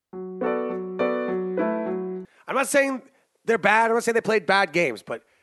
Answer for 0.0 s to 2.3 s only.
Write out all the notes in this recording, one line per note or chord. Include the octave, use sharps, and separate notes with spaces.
F#3
B3 F#4 A4 D5
F#3
B3 F#4 A4 D5
F#3
A3 E4 B4
F#3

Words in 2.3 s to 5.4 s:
I'm not saying they're bad. I'm not saying they played bad games, but